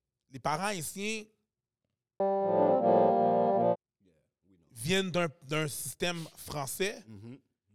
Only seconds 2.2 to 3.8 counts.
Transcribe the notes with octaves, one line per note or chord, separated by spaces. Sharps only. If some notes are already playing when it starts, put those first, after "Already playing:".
Already playing: G3
A2 F3
D4
C4
A2 F3 G3 A#3
A#2 F3
A#2 F3 A#3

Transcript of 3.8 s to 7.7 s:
Viennent d'un- d'un système français, Mhm.